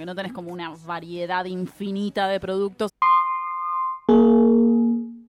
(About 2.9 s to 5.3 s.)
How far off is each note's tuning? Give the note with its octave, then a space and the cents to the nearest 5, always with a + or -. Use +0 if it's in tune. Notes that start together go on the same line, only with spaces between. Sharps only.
C6 +0 D#6 -35
A#3 +0 G#4 +25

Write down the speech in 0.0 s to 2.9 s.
que no tenés como una variedad infinita de productos,